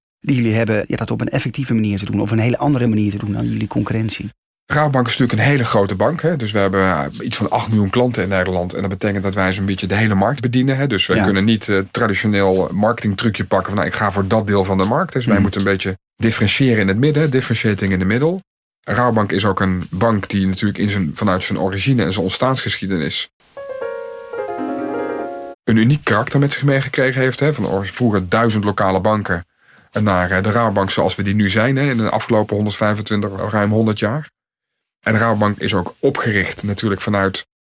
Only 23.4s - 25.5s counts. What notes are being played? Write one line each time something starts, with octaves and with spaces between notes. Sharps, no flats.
C#5
C5
A#4 C#5
A#4
G#4 C5
F4 G#4
C4 D#4
C#4 F4
D#4 G4
F4 G#4
A#4
G#4 C5
G4 A#4
C#4 F4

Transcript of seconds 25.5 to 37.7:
een uniek karakter met zich meegekregen heeft. Hè? Van vroeger duizend lokale banken naar eh, de Rabobank zoals we die nu zijn. Hè? In de afgelopen 125, ruim 100 jaar. En de Rabobank is ook opgericht natuurlijk vanuit